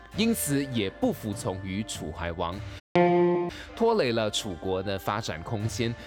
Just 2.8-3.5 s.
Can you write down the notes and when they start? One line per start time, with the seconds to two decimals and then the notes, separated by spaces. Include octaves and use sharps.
2.95 F3